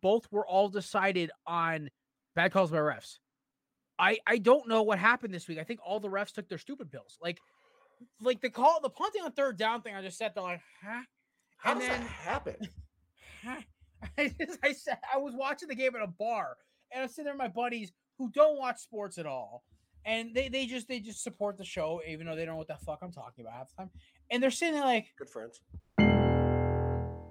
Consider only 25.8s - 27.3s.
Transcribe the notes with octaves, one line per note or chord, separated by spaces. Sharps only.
E1 C7 F#7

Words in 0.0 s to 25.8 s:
Both were all decided on bad calls by refs. I I don't know what happened this week. I think all the refs took their stupid pills. Like like the call, the punting on third down thing. I just sat there like, huh, How And does then- that happen? huh. I just I said I was watching the game at a bar, and I'm sitting there with my buddies who don't watch sports at all. And they, they just they just support the show even though they don't know what the fuck I'm talking about half the time. And they're sitting there like, Good friends.